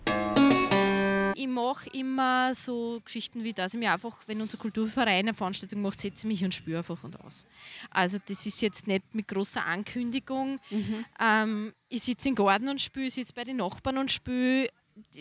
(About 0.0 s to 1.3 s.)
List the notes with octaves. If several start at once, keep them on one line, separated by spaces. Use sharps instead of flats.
G#2
C#4
F#4
G3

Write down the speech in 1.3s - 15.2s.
Ich mache immer so Geschichten wie das. Ich mir einfach, wenn unser Kulturverein eine Veranstaltung macht, setze ich mich und spüre einfach und aus. Also das ist jetzt nicht mit großer Ankündigung. Mhm. Ähm, ich sitze im Garten und spiele, ich sitze bei den Nachbarn und spiele.